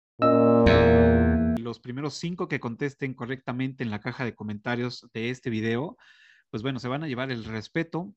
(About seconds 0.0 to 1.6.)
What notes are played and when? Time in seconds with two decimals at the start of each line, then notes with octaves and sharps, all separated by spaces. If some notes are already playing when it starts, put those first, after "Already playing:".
0.22 A#2 C#4 D#5 E6
0.66 E2 A#3 E5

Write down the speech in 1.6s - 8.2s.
los primeros cinco que contesten correctamente en la caja de comentarios de este video, pues bueno, se van a llevar el respeto